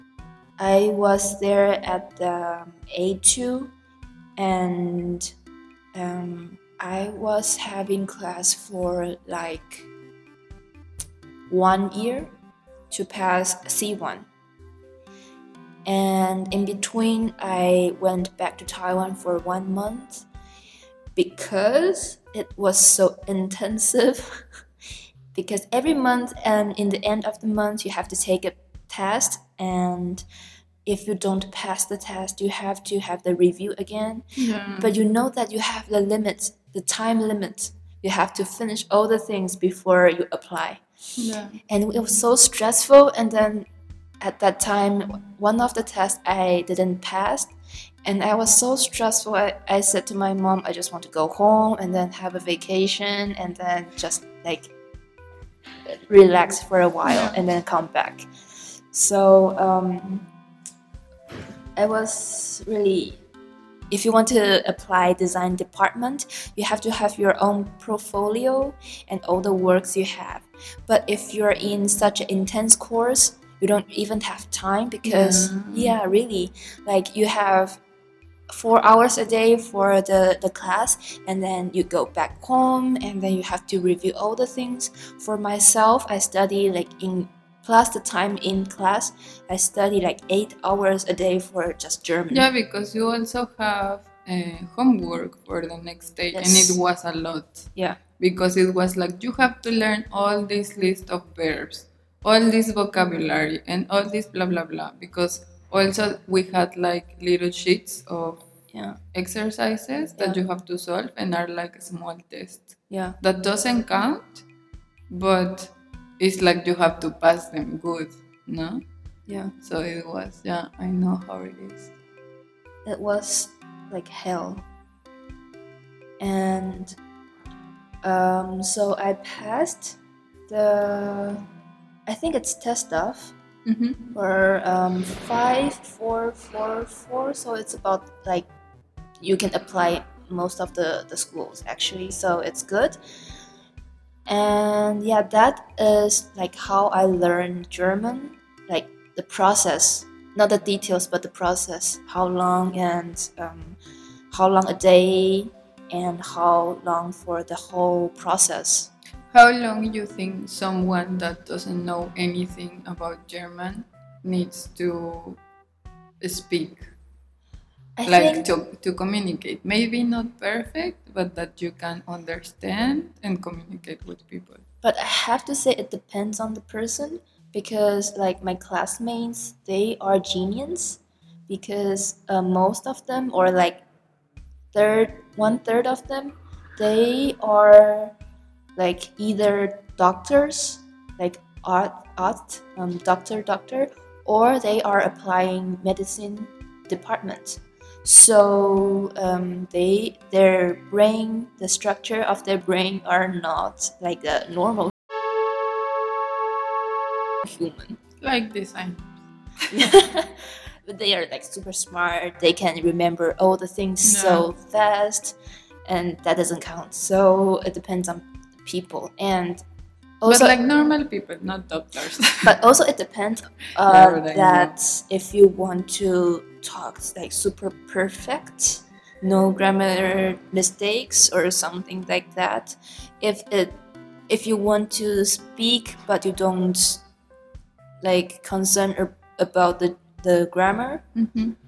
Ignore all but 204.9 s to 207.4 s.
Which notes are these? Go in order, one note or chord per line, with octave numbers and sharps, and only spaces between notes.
A4 C#5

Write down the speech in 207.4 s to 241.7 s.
human. Like design. but they are like super smart. They can remember all the things so fast and that doesn't count. So it depends on people. And also but like normal people, not doctors. but also it depends uh, I that if you want to talk like super perfect no grammar mistakes or something like that if it if you want to speak but you don't like concern ab- about the the grammar Mhm.